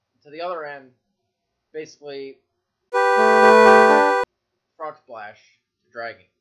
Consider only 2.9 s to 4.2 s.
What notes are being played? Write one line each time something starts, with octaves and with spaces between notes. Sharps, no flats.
G4 B4
A3
A3
G4
D4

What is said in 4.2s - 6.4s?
frog splash to Dragon.